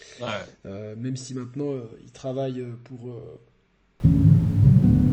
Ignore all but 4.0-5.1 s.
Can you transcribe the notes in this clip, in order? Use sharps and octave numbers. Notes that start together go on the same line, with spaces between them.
D2 G#2 E3 C#4
C#3
G#2
A#2 C#3 F3 F#3
D1 D2 B3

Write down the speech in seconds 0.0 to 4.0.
ouais. euh, même si maintenant euh, il travaille euh, pour euh,